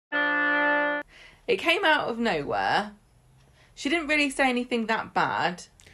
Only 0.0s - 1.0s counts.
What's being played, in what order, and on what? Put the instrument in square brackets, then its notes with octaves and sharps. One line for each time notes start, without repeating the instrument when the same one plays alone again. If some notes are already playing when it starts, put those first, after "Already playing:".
[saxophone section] F3 D4